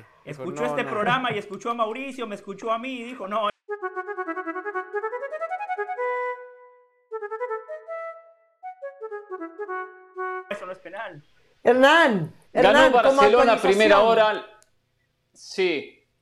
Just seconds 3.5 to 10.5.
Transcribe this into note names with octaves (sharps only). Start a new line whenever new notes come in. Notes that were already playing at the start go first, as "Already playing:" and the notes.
G#4
F#4
F#4
G#4
F#4
E4
F#4
E4
F#4
G#4
F#4
G#4
A4
B4
C#5
D#5
E5
F#5
G#5
F#5
G#4
F#5
B4
A4
G#4
A4
B4
A4
D#5
E5
F#5
C#5
A4
G#4
F#4
E4
G#4
F#4
F#4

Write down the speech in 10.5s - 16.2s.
eso no es penal. Hernán, Ganó Barcelona primera hora. Sí.